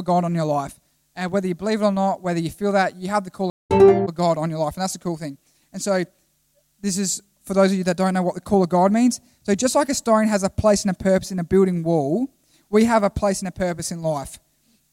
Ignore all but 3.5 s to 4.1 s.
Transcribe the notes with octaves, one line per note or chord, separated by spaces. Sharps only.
A#2 G3 A4
G4
F4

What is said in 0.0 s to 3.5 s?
God on your life. And whether you believe it or not, whether you feel that, you have the call